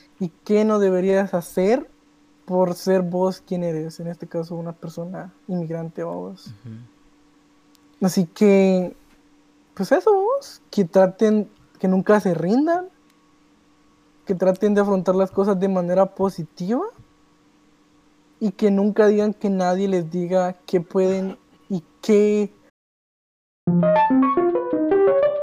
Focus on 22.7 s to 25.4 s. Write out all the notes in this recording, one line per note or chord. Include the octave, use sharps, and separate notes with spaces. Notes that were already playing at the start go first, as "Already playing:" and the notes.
F3
D#5
A5
C4
C#6
F4
B4
D#4
G4
C#5
D5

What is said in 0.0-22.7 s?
y qué no deberías hacer por ser vos quien eres. En este caso, una persona inmigrante, vos. Así que, pues eso, vos. Que traten, que nunca se rindan. Que traten de afrontar las cosas de manera positiva y que nunca digan que nadie les diga qué pueden y qué